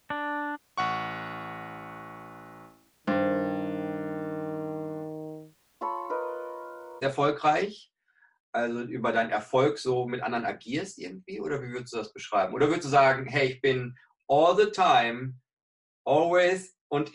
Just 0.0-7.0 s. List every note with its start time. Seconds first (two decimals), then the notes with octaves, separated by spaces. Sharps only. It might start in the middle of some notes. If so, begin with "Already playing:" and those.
0.10 D4
0.77 A1 F#5 C#6
3.07 G2 D#3 A#4 C5
5.81 F4 A4 C#5 B5
6.10 A#4 B4 D#5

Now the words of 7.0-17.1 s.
erfolgreich, also über deinen Erfolg so mit anderen agierst irgendwie? Oder wie würdest du das beschreiben? Oder würdest du sagen, hey, ich bin all the time, always und